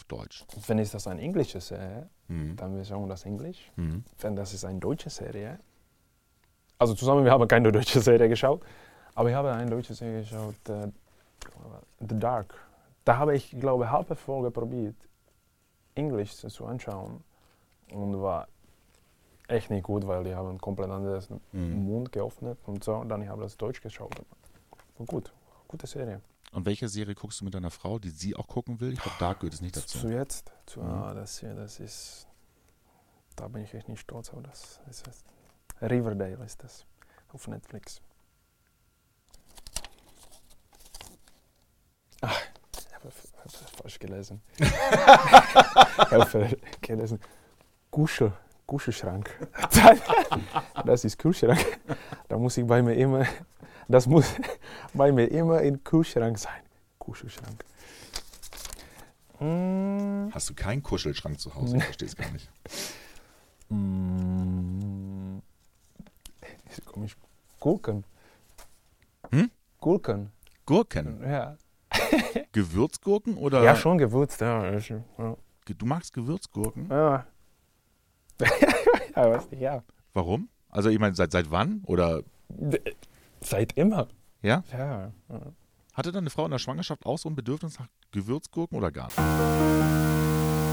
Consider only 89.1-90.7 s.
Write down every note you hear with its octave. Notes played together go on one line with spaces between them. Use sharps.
D#2
A#3
D#4
D#3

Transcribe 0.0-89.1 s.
Deutsch? Wenn es das eine englische Serie, Mhm. dann wir schauen das Englisch. Mhm. Wenn das ist eine deutsche Serie, also zusammen, wir haben keine deutsche Serie geschaut, aber ich habe eine deutsche Serie geschaut, äh, The Dark. Da habe ich, glaube ich, halbe Folge probiert, Englisch zu anschauen und war echt nicht gut, weil die haben komplett anders Mhm. Mund geöffnet und so. Und dann ich habe das Deutsch geschaut. War gut, gute Serie. Und welche Serie guckst du mit deiner Frau, die sie auch gucken will? Ich glaube, Dark gehört es nicht dazu. Zu jetzt, zu, Mhm. ah, das hier, das ist, da bin ich echt nicht stolz auf das. das ist, Riverdale ist das auf Netflix. Ach, ich habe hab falsch gelesen. ich habe falsch gelesen. Kuschel, Kuschelschrank. das ist Kühlschrank. Da muss ich bei mir immer, das muss bei mir immer in Kühlschrank sein. Kuschelschrank. Mm. Hast du keinen Kuschelschrank zu Hause? Ich verstehe es gar nicht. Mm. Ist komisch. Gurken. Hm? Gurken. Gurken. Ja. Gewürzgurken oder? ja, schon gewürzt. Ja. Du magst Gewürzgurken? ja. ja, weiß nicht, ja. Warum? Also ich meine, seit, seit wann? Oder Seit immer. ja? Ja. ja. Hatte deine Frau in der Schwangerschaft auch so ein Bedürfnis nach Gewürzgurken oder gar